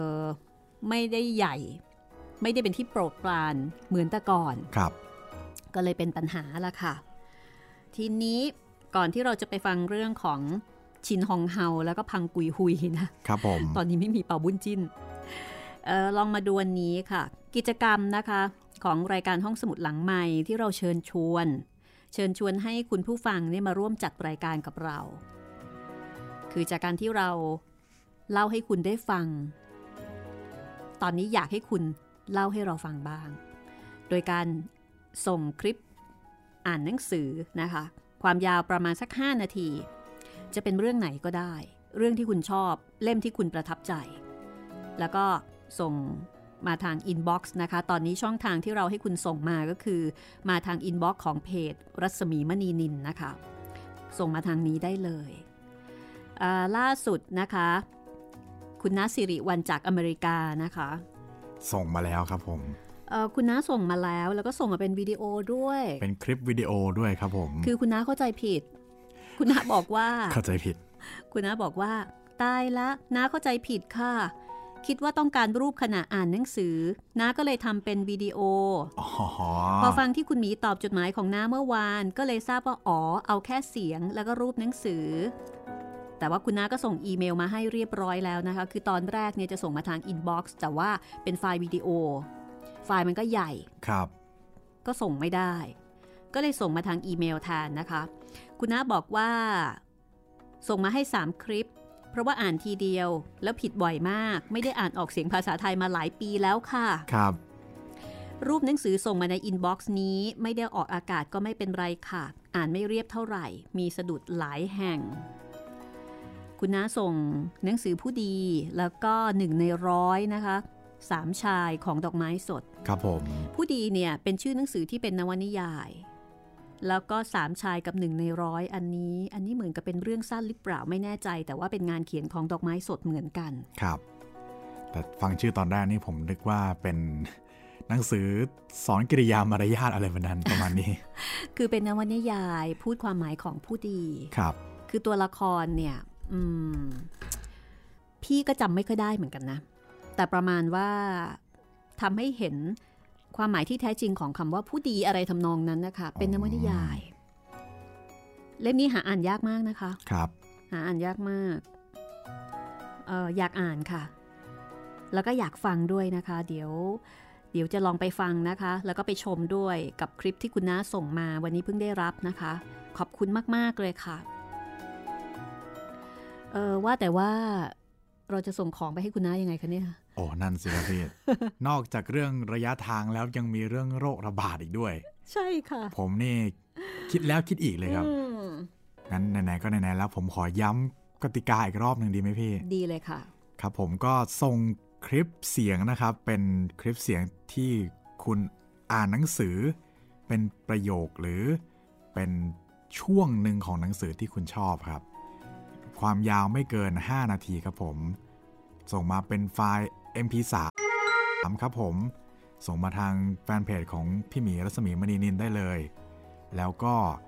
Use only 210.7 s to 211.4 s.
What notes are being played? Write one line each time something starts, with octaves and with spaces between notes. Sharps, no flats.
G#4 C7
A#4
G#4
A#4 F6